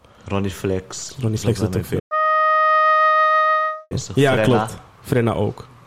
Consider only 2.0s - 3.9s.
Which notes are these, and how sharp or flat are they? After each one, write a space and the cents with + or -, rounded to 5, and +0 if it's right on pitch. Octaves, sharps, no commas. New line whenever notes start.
D#5 +5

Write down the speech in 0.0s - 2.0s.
Ronnie Flex. Ronnie Flex doet ook veel.